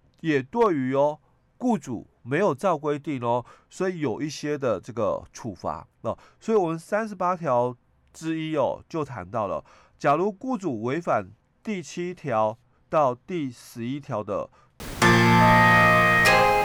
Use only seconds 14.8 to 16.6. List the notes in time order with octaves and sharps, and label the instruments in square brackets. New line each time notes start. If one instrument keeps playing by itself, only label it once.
[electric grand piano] A#2 F3 A6 [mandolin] A5
[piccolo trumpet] D#5
[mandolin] C4 G#4 C5